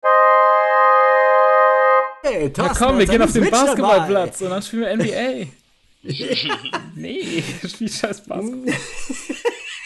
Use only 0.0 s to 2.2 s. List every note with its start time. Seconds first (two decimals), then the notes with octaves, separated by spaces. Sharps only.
0.04 C5 D#5 G#5 C6